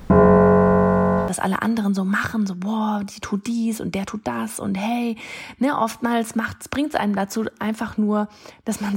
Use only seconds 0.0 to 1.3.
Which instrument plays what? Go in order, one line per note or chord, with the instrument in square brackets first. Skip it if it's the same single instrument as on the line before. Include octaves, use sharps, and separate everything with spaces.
[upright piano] F#1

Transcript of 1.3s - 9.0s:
was alle anderen so machen, so boah, die tut dies und der tut das und hey, ne, oftmals macht's, bringt's einem dazu einfach nur, dass man